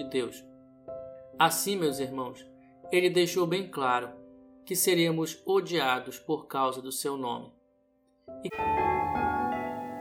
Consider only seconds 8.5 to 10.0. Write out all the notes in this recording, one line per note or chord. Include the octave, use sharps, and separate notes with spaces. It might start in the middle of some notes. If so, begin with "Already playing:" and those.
Already playing: A4
A5
F#4 G#5
A5
B3 G#5
E5